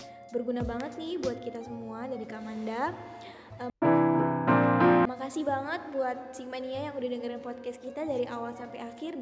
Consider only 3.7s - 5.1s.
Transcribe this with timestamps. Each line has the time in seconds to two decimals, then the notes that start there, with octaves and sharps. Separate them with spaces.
3.82 C3 E3 D4 E4
4.14 C3
4.20 E3
4.47 A#2 F3 C4 D4
4.80 F3 C4 D4
4.84 A#2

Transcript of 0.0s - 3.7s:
berguna banget nih buat kita semua dari Kamanda. Eh,